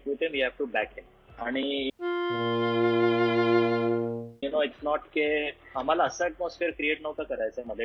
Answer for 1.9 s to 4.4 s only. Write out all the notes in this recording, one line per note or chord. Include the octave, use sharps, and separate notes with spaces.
F4
A#2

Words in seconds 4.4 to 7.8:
यु नो इट्स नॉट के आम्हाला असं ऍटमॉस्फिअर क्रिएट नव्हतं करायचं मध्ये